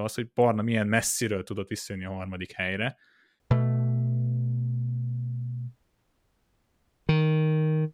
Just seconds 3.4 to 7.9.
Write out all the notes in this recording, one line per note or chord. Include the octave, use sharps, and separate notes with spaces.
B2 A3
D#3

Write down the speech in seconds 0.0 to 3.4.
az, hogy Barna milyen messziről tudott visszajönni a harmadik helyre,